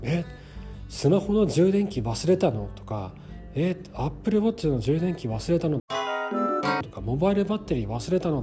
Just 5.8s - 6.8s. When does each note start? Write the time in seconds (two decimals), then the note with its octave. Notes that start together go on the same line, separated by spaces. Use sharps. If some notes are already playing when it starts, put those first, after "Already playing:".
5.90 C4 G#4 B4 E5 G#5 C#6
6.07 D#5 F#5 A#5 F6
6.31 G#3 B3 F4 G4 D5 E6
6.49 D4 F#4
6.63 D3 G3 C#4 D#4 C5 B5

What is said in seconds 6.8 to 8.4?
とかモバイルバッテリー忘れたの？